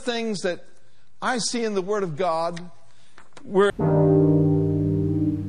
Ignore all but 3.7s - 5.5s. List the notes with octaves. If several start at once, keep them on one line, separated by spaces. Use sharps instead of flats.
G2 D#3